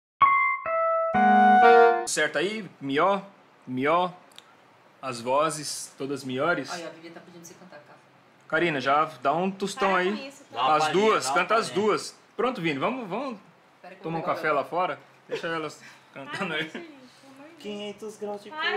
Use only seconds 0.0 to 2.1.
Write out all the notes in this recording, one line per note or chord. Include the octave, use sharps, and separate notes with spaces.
C6 C#6
E5
G#3 A#3 F#5
A#3 F4